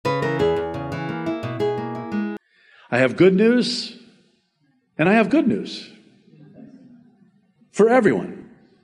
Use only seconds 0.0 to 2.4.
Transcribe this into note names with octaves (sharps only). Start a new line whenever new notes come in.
C#3 B4
E3 A#4
E2 G#4
E2
C#3
E3
A#3
E4
B2
B2 G#4
A#3
E4
G#3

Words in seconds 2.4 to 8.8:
I have good news, and I have good news for everyone.